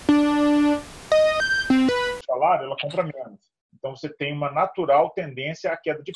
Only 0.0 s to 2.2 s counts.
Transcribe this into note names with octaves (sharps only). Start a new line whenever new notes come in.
D4
D#5
G6
C4
B4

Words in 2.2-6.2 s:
salário, ela compra menos. Então você tem uma natural tendência à queda de